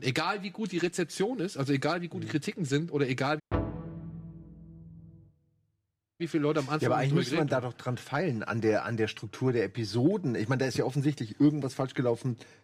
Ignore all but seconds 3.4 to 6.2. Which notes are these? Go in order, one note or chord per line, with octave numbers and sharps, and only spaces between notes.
A#1 E2 G#2 D3 E3